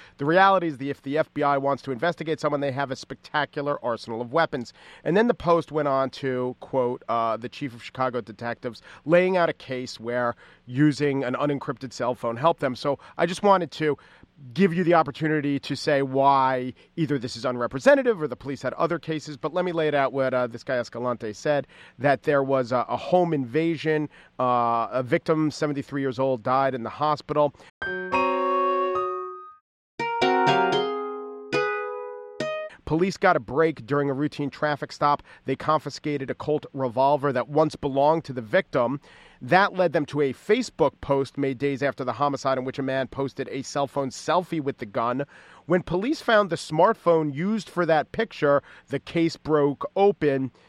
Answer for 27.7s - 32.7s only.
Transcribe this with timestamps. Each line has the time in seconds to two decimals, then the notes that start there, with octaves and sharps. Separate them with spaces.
27.82 F#3 G6
28.12 C4 F#4 C#5 A#5 D#7
28.95 D#6
29.99 A#4
30.21 C4 F#4 A#4
30.47 F#3 G4 F5 G#5
30.72 G#4 C6
31.53 G#4 B4
32.40 D#5